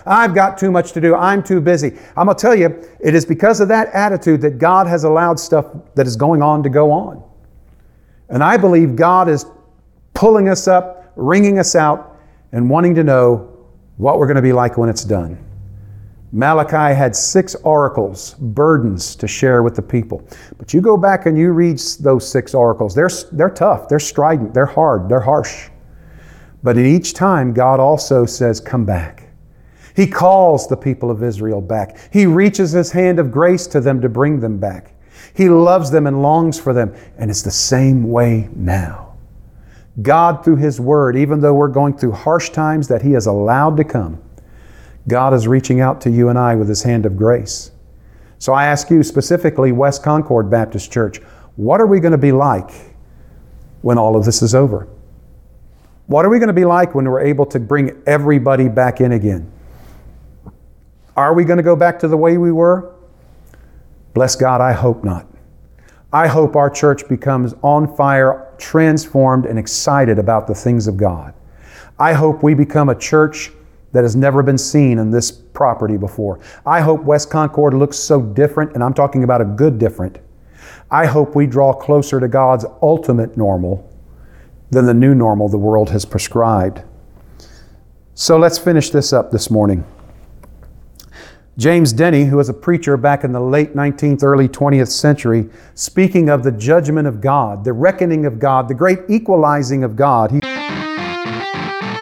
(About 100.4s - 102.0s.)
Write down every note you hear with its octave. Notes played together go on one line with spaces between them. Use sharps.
C4
D4
F2 D3 G3 D#4
F2 C3 G3 F4
A#2 A3 F4
G4
F2 D3 F3 A3
A#2 G3 A4